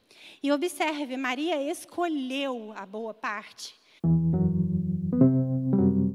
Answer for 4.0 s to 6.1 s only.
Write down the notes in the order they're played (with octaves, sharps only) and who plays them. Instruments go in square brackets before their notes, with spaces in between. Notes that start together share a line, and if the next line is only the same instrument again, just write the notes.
[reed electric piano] E2 E3
F#2 F#3
B3
C3 C4
G3
F#2 F#3